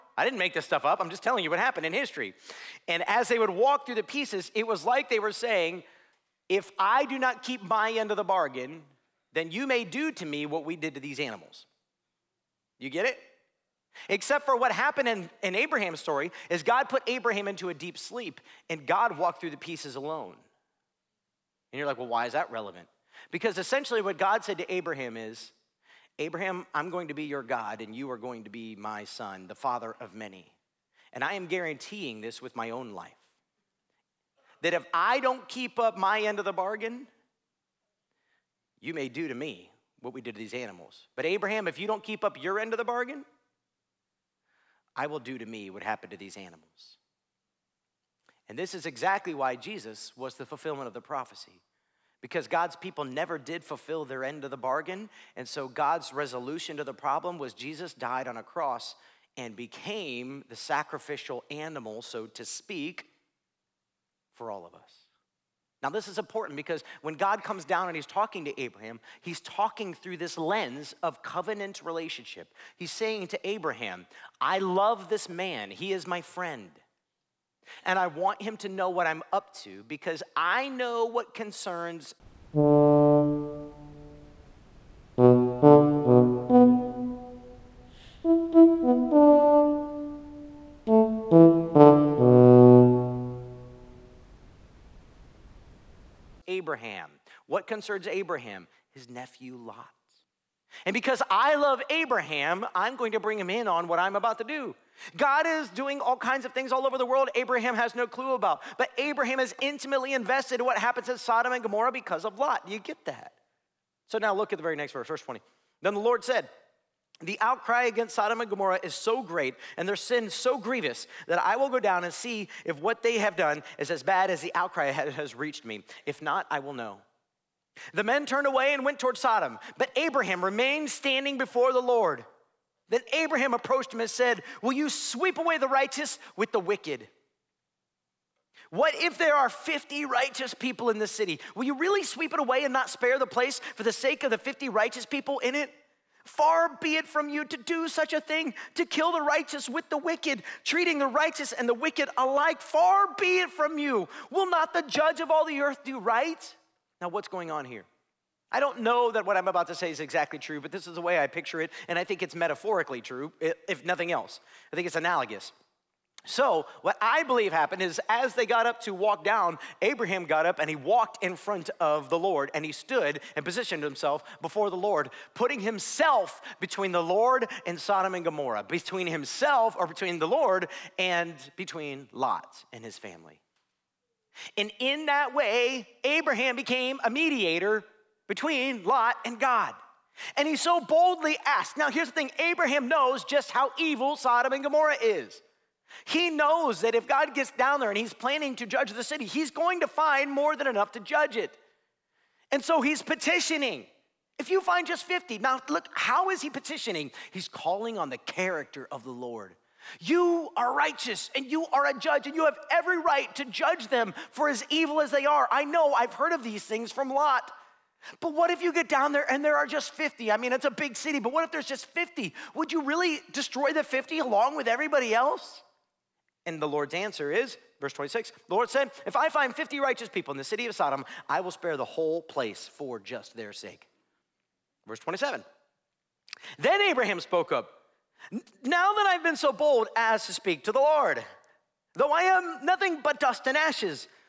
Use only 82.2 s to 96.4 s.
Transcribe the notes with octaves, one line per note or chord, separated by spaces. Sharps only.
D3
B2
D3
B2
B3
E4
E4
B3
D4
A3
E3
D3
B2